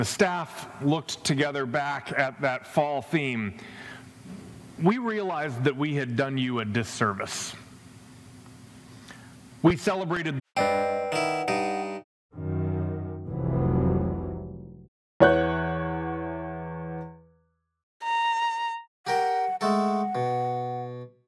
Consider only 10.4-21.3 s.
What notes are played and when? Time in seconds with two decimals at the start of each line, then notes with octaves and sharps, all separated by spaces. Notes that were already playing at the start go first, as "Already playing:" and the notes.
10.57 C4 B4 D5 D#5 G5
11.12 D#3 E4 F#5
11.48 G2 D#4
12.34 F#2 D#3
13.28 F1 C2 F2 C3 E3 F#3
15.20 E2 E3 C#5 F#5 F#6 G6
18.03 A#5
19.07 G4 A#4 F#5 G5
19.61 G#3 A3 A4 F#5
20.15 B2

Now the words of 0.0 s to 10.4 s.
the staff looked together back at that fall theme, we realized that we had done you a disservice. We celebrated